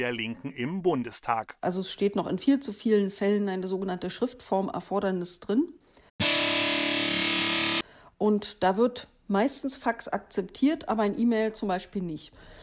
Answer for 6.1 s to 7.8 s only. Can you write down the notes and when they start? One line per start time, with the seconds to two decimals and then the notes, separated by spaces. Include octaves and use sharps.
6.21 D4 E4